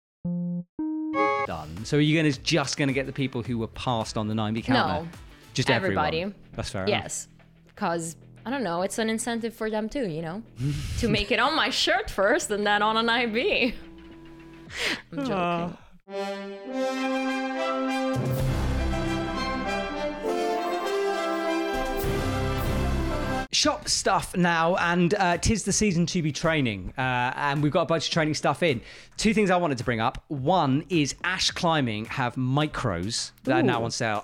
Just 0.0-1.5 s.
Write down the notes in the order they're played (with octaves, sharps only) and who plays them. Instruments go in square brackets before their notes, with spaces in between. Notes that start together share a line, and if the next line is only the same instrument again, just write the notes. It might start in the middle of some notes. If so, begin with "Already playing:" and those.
[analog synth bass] F3
D#4
[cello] G#4 C#5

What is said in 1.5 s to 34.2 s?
done. So are you going to just going to get the people who were passed on the 9B counter? No, just everybody. Everyone. That's fair. Yes, because I don't know, it's an incentive for them too, you know, to make it on my shirt first and then on an IB. I'm ah. joking. Shop stuff now, and uh, tis the season to be training, uh, and we've got a bunch of training stuff in. Two things I wanted to bring up. One is Ash Climbing have micros that are now on sale.